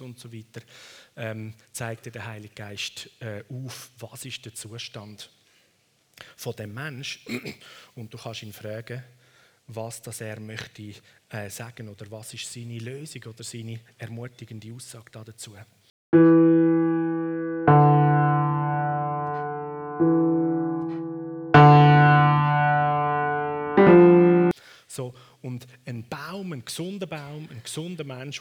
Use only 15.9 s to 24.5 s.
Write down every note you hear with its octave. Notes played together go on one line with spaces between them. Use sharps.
E3
D3
E3
D3
G3
F3